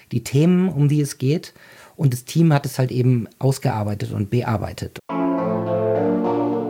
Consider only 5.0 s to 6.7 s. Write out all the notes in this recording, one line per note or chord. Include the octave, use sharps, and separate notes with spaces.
F3 A3 C#4 E4
A2 F3 A3
A2 F3 A3
A#2 F#3 A#3 D4
A#2 F#3 A#3 D4
D3